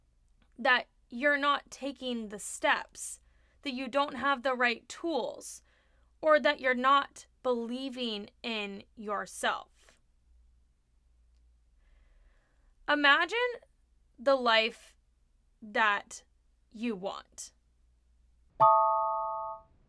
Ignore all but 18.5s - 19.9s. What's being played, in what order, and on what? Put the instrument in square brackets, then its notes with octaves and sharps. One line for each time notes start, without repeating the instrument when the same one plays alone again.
[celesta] E5 A5 C#6 D#6